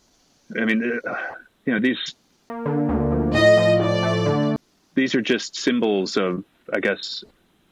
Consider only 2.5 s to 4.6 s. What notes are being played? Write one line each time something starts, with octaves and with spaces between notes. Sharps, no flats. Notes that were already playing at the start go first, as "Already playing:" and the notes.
Already playing: A#3
D3
D2
F3
A2 D#5
F3
A2 D5
A3
D3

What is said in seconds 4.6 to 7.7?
these are just symbols of, I guess,